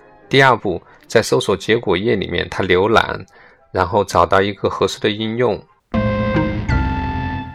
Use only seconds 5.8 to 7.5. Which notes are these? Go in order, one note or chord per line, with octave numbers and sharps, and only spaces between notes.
E1 A#1 A2 G#3 A3 C5
D#3 D#4
E1 C2 F#2 C3 A5 F6 B6